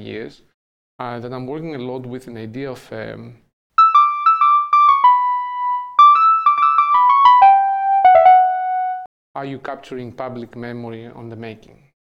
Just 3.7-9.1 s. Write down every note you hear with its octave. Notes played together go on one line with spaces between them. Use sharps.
E6
D6
E6
D6
D6
C#6
B5
D6
E6
D6
D6
E6
D6
B5
C#6
B5
G5
F#5
E5
F#5